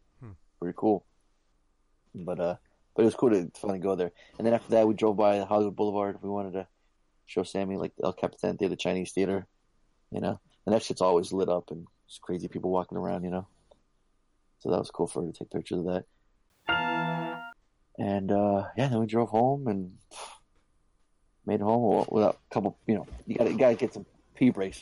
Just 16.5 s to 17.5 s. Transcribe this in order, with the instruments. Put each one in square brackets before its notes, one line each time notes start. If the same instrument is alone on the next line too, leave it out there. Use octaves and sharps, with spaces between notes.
[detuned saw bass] E3 [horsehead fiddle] B3 A5 [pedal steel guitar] F5 A#5 [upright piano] F6 F7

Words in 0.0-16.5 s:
Hmm. Pretty cool. But uh, but it was cool to finally go there. And then after that, we drove by Hollywood Boulevard. We wanted to show Sammy like El Capitante, the Chinese theater. You know, and that shit's always lit up and just crazy people walking around. You know, so that was cool for her to take pictures of that.